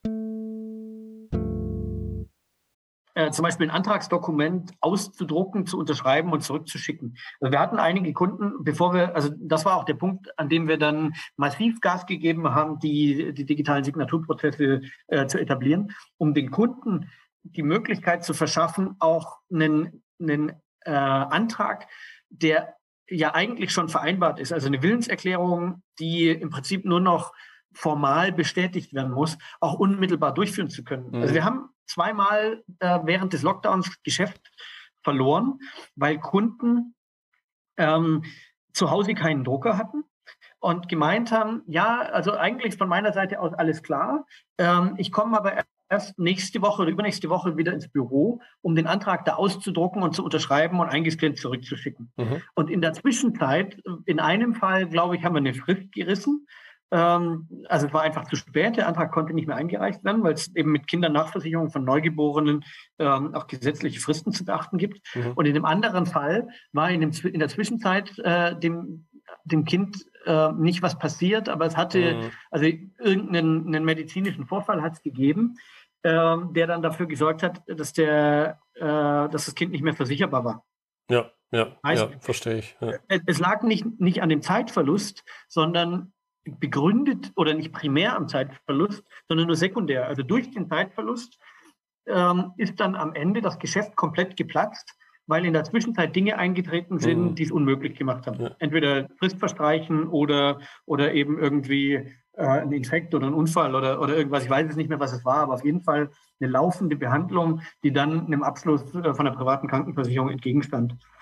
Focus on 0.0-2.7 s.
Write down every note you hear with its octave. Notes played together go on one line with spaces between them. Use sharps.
A3
C#2 G2 F3 A3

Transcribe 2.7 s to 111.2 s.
äh, zum Beispiel ein Antragsdokument auszudrucken, zu unterschreiben und zurückzuschicken. Also wir hatten einige Kunden, bevor wir, also das war auch der Punkt, an dem wir dann massiv Gas gegeben haben, die, die digitalen Signaturprozesse äh, zu etablieren, um den Kunden die Möglichkeit zu verschaffen, auch einen, einen äh, Antrag, der ja eigentlich schon vereinbart ist, also eine Willenserklärung, die im Prinzip nur noch formal bestätigt werden muss, auch unmittelbar durchführen zu können. Mhm. Also wir haben zweimal äh, während des Lockdowns Geschäft verloren, weil Kunden ähm, zu Hause keinen Drucker hatten und gemeint haben, ja, also eigentlich von meiner Seite aus alles klar. Ähm, ich komme aber erst nächste Woche oder übernächste Woche wieder ins Büro, um den Antrag da auszudrucken und zu unterschreiben und eingescannt zurückzuschicken. Mhm. Und in der Zwischenzeit, in einem Fall, glaube ich, haben wir eine Frist gerissen. Ähm, also es war einfach zu spät. Der Antrag konnte nicht mehr eingereicht werden, weil es eben mit Kindernachversicherung von Neugeborenen ähm, auch gesetzliche Fristen zu beachten gibt. Mhm. Und in dem anderen Fall war in, dem, in der Zwischenzeit äh, dem dem Kind äh, nicht was passiert, aber es hatte, mhm. also irgendeinen einen medizinischen Vorfall hat es gegeben, äh, der dann dafür gesorgt hat, dass der, äh, dass das Kind nicht mehr versicherbar war. Ja, ja, heißt, ja verstehe ich. Ja. Es lag nicht, nicht an dem Zeitverlust, sondern begründet oder nicht primär am Zeitverlust, sondern nur sekundär. Also durch den Zeitverlust ähm, ist dann am Ende das Geschäft komplett geplatzt, weil in der Zwischenzeit Dinge eingetreten sind, mhm. die es unmöglich gemacht haben. Ja. Entweder Frist verstreichen oder, oder eben irgendwie äh, ein Infekt oder ein Unfall oder, oder irgendwas. Ich weiß jetzt nicht mehr, was es war, aber auf jeden Fall eine laufende Behandlung, die dann einem Abschluss äh, von der privaten Krankenversicherung entgegenstand.